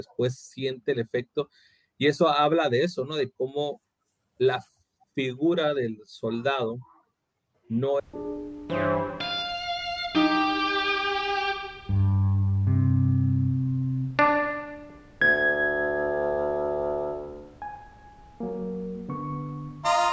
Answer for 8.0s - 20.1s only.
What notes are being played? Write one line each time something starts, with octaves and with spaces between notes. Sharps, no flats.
D4 G#4
G2 E3 C#4 E4 G4 C5 D#6
F5
D#4 G4
G2
C3
D4
D2 G#6
G#5
F#3 A#3
D3 B3 C#6
F4 D#5 A#5 C6